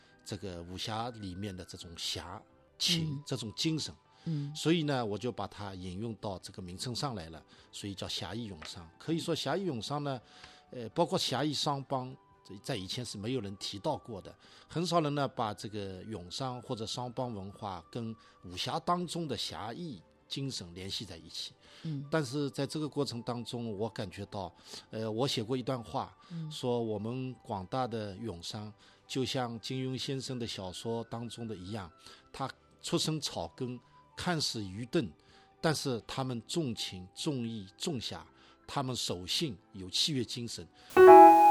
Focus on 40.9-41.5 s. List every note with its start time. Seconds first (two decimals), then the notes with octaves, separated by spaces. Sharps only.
40.97 F#4
41.07 E4 G#5